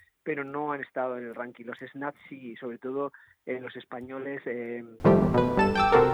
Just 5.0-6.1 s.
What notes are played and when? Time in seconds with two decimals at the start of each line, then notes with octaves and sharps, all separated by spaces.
5.04 A2 D#3 F3 G3 A3 G4
5.17 G1 E2
5.34 B2 B4
5.57 G2 A4 E7
5.75 G5 D6 E6
5.92 C3 C4 F#4 A4 A#4